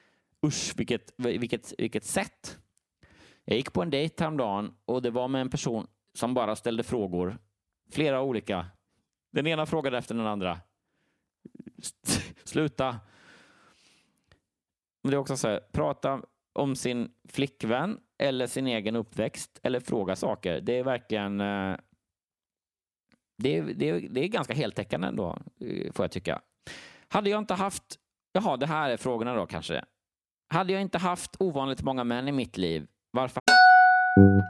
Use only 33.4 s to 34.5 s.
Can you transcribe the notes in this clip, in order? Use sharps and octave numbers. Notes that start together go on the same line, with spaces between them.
F#5
G2